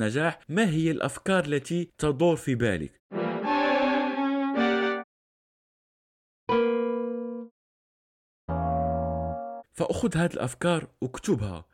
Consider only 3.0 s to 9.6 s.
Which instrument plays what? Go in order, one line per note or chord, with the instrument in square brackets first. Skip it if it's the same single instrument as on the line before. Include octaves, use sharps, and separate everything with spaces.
[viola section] E3 F3 G3 A3 A#3
C4 D4 G4 C#5 G#5 A5
C#4
A#3 G4 D5 F#5
[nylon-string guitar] A#3 B4
[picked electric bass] E2 [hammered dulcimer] A#3 C#4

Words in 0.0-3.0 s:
نجاح ما هي الأفكار التي تدور في بالك.